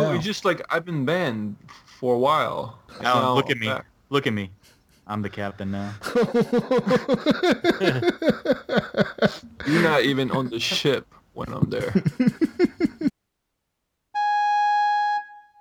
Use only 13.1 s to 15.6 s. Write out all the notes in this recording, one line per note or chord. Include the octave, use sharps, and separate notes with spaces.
G#5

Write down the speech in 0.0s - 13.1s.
Now? It's just like I've been banned for a while. Alan, Now look at me. back. Look at me. I'm the captain now. You're not even on the ship when I'm there.